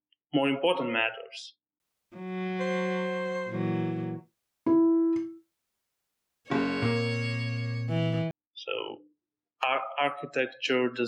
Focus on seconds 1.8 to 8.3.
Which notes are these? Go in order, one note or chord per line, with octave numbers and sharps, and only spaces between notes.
F#3
C5
A#2 E3 F#3
E4
F#1 C#3 C#5
A#2 A#3 C4
E3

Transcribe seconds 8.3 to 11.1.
So ar- architecture,